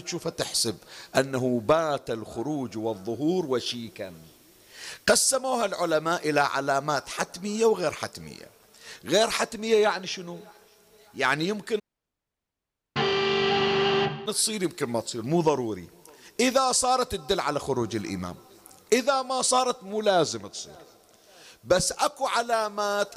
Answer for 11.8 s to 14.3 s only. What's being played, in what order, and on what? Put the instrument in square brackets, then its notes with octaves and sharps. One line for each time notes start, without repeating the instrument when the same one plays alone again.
[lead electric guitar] D2 G4